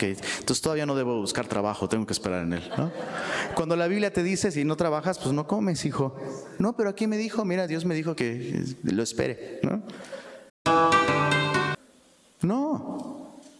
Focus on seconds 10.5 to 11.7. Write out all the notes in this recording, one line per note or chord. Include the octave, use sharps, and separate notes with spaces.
E3
G4
D3
C5
F#4